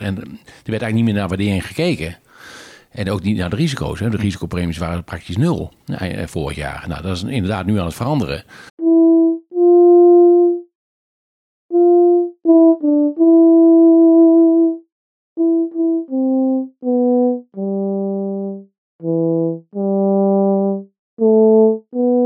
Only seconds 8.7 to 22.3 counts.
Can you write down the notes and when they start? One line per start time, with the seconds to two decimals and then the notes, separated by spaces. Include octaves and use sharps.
8.82 E4
9.54 F4
11.73 F4
12.46 E4
12.83 D4
13.19 E4
15.38 E4
15.74 E4
16.11 C4
16.84 B3
17.57 G3
19.03 E3
19.75 G3
21.21 A3
21.94 B3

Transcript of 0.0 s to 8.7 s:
En er werd eigenlijk niet meer naar waardering gekeken. En ook niet naar de risico's. Hè. De risicopremies waren praktisch nul vorig jaar. Nou, dat is inderdaad nu aan het veranderen.